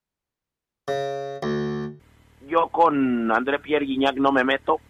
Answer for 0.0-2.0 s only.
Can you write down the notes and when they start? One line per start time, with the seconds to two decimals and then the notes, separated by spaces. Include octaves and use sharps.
0.88 C#3
1.43 D2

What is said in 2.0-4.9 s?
yo con André Pierre Guignac no me meto.